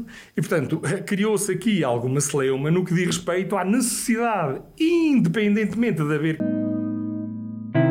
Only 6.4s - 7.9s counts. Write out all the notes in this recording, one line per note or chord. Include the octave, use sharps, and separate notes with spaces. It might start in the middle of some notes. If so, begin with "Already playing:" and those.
Already playing: A2 G3 B3 D#4
C3 D#3 E4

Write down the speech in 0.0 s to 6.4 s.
Hum. E, portanto, criou-se aqui alguma celeuma no que diz respeito à necessidade, independentemente de haver